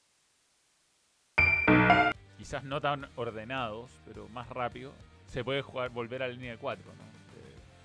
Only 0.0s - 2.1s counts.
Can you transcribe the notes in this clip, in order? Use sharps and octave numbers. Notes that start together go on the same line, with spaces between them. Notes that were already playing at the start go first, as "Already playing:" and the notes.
D7
B1
F5